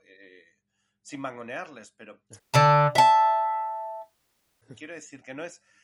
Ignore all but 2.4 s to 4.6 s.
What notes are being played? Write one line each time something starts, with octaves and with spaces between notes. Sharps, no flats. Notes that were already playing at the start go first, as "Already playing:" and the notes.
D3 D5 A5
E5 A5